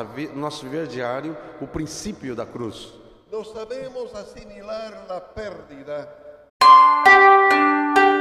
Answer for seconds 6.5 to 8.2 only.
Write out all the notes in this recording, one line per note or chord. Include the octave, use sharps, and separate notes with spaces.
D4 C6
G4
D4
G4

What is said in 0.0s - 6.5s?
vi, no nosso viver diário o princípio da cruz. No sabemos asimilar la pérdida